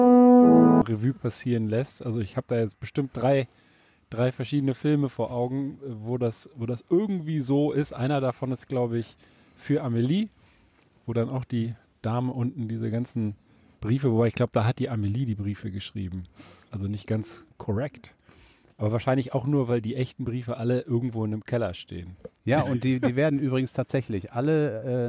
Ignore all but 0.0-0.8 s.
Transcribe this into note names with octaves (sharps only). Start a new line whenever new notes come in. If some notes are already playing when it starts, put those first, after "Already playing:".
Already playing: B3
A2 E3 G#3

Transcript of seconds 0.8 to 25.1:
Revue passieren lässt. Also ich habe da jetzt bestimmt drei, drei verschiedene Filme vor Augen, äh, wo das, wo das irgendwie so ist. Einer davon ist, glaube ich, für Amelie, wo dann auch die Dame unten diese ganzen Briefe, wobei ich glaube, da hat die Amelie die Briefe geschrieben. Also nicht ganz korrekt. Aber wahrscheinlich auch nur, weil die echten Briefe alle irgendwo in einem Keller stehen. Ja, und die, die werden übrigens tatsächlich alle